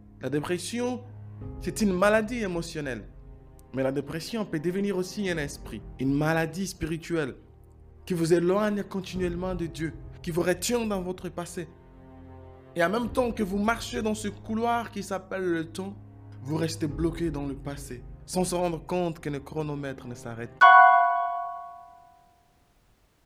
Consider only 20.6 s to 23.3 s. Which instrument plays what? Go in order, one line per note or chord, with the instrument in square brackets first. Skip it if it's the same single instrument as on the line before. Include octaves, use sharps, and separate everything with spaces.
[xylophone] F5 F#5 B5 C#6 F#6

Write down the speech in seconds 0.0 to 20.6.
La dépression, c'est une maladie émotionnelle. Mais la dépression peut devenir aussi un esprit, une maladie spirituelle qui vous éloigne continuellement de Dieu, qui vous retient dans votre passé. Et en même temps que vous marchez dans ce couloir qui s'appelle le temps, vous restez bloqué dans le passé, sans se rendre compte que le chronomètre ne s'arrête